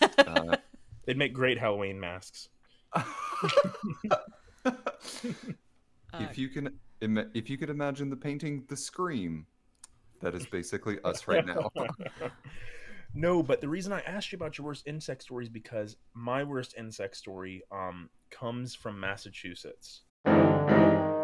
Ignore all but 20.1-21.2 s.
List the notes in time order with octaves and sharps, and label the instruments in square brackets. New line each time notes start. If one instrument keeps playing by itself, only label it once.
[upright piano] G2 E3 G#3 C4 D#4 [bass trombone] D3
[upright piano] G2 E3 G#3 C4 D#4 [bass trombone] D#3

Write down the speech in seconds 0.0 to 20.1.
uh, They'd make great Halloween masks. if you can, if you could imagine the painting, the scream, that is basically us right now. No, but the reason I asked you about your worst insect story is because my worst insect story um, comes from Massachusetts.